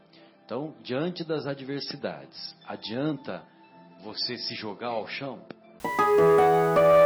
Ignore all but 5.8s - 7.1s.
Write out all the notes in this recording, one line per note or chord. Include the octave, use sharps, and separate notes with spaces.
B5
G#4
E3
F#5
D5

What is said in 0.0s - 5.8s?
Então, diante das adversidades, adianta você se jogar ao chão,